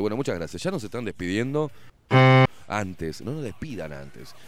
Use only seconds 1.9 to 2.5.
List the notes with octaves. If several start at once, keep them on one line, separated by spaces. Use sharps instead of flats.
C3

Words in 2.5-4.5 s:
antes, no nos despidan antes.